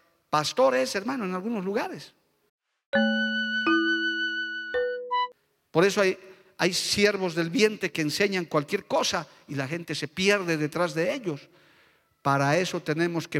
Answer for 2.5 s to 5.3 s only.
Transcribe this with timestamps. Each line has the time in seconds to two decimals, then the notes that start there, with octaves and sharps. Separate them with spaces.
2.93 A3 C#5 F#6
3.67 E4
4.74 B4
5.11 B5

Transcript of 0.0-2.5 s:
pastores, hermano, en algunos lugares.